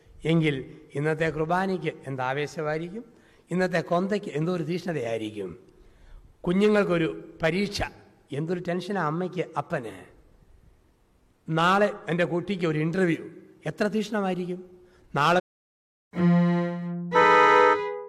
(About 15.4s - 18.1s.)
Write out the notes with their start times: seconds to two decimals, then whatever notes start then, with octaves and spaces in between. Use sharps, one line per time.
16.16 F3
17.14 D#4 G#4 A4 B4